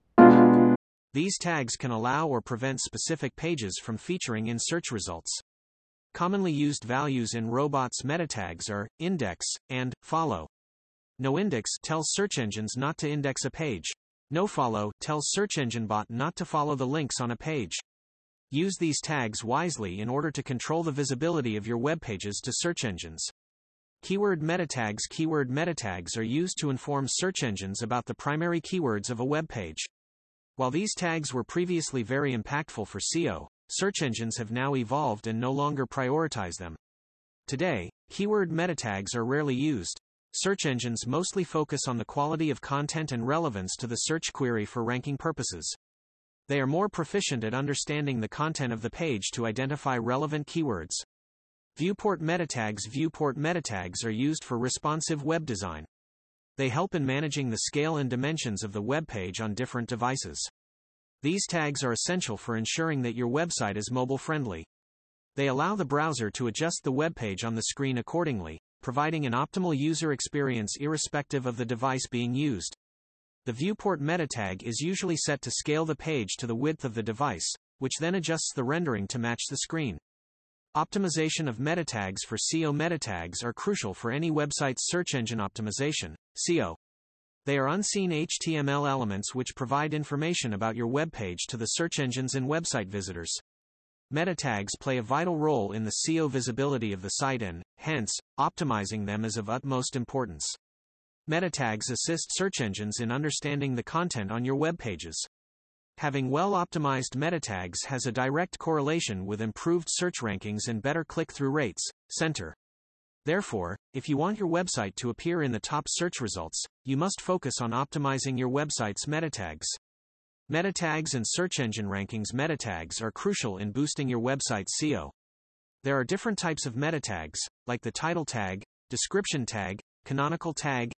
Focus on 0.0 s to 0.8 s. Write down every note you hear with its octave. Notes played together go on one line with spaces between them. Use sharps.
B2 G#3 B3 D4 F4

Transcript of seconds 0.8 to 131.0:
These tags can allow or prevent specific pages from featuring in search results. Commonly used values in robots meta tags are index and follow. NoIndex tells search engines not to index a page. NoFollow tells search engine bot not to follow the links on a page. Use these tags wisely in order to control the visibility of your web pages to search engines. Keyword meta tags Keyword meta tags are used to inform search engines about the primary keywords of a web page. While these tags were previously very impactful for SEO, search engines have now evolved and no longer prioritize them. Today, keyword meta tags are rarely used. Search engines mostly focus on the quality of content and relevance to the search query for ranking purposes. They are more proficient at understanding the content of the page to identify relevant keywords. Viewport meta tags Viewport meta tags are used for responsive web design. They help in managing the scale and dimensions of the web page on different devices. These tags are essential for ensuring that your website is mobile friendly. They allow the browser to adjust the web page on the screen accordingly, providing an optimal user experience irrespective of the device being used. The viewport meta tag is usually set to scale the page to the width of the device, which then adjusts the rendering to match the screen. Optimization of meta tags for SEO meta tags are crucial for any website's search engine optimization, SEO. They are unseen HTML elements which provide information about your web page to the search engines and website visitors. Meta tags play a vital role in the SEO visibility of the site and, hence, optimizing them is of utmost importance. Meta tags assist search engines in understanding the content on your web pages. Having well optimized meta tags has a direct correlation with improved search rankings and better click through rates. Center. Therefore, if you want your website to appear in the top search results, you must focus on optimizing your website's meta tags. Meta tags and search engine rankings meta tags are crucial in boosting your website's SEO. There are different types of meta tags, like the title tag, description tag, canonical tag,